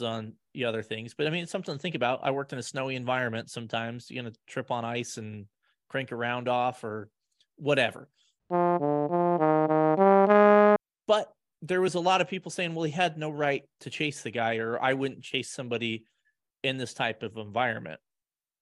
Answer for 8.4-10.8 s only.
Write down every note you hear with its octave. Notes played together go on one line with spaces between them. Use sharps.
F3
D3
F3
D#3
D#3
G3
G#3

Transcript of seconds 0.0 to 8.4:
on the other things. But i mean it's something to think about. I worked in a snowy environment sometimes you're to trip on ice and crank a round off or whatever.